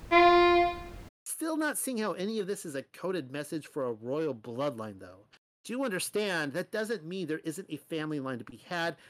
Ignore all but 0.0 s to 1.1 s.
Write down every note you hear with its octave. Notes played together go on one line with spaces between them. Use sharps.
F4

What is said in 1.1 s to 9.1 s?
Still not seeing how any of this is a coded message for a royal bloodline, though. Do you understand? That doesn't mean there isn't a family line to be had.